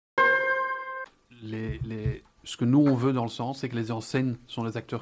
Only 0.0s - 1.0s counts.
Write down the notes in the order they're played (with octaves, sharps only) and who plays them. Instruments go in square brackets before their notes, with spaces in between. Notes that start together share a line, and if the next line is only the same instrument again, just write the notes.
[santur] C5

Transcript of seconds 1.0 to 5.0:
ce que nous on veut dans le centre, c'est que les enseignes sont les acteurs